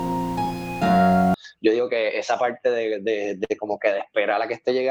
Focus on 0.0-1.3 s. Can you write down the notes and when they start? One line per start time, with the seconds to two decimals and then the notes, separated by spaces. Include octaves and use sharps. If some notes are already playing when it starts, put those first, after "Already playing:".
Already playing: A#2 F3 C4 A#5
0.37 G#5
0.81 F#2 C#3 F#3 C#4 F5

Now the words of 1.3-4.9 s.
yo digo que esa parte de, de, como que de esperar a que este llegue